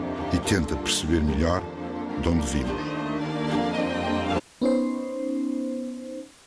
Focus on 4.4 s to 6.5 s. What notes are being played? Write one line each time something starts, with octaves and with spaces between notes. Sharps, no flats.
B3 C#4 D#4 C5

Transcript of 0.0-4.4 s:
e tenta perceber melhor de onde vimos.